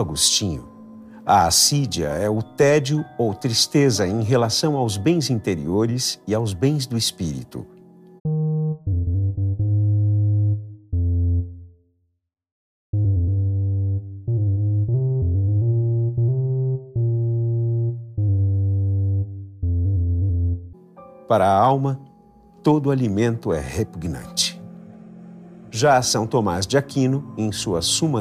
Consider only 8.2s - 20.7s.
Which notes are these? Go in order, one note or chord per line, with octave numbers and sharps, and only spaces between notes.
D#3
G2
F2
F2
G2
G2
G#2
F2
G#2
G2
F2
G2
A#2
G#2
G2
G#2
A#2
C3
F2
G2
G#2
A#2
A#2
C3
A#2
G#2
G2
F2
G2
F2
G2
F2